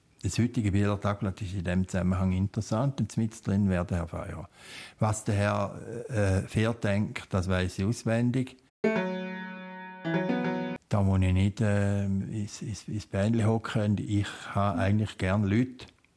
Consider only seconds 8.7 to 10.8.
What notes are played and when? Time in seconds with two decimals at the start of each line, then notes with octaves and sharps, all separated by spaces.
8.84 A3
8.96 F#3
10.05 E3
10.14 F#3
10.29 B3
10.44 F#3